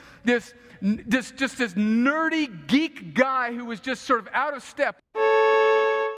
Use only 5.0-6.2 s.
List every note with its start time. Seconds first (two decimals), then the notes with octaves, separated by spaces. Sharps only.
5.16 A4 C#5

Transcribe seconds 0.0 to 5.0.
this, this, just this nerdy geek guy who was just sort of out of step.